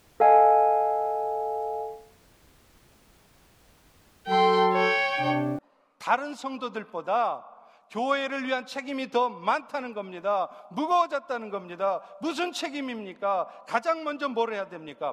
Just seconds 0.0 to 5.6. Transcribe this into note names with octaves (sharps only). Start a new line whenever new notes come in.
A4 D#5 F5 G#5
F#3 A4 G5 C6
C#5 G5
C3 D4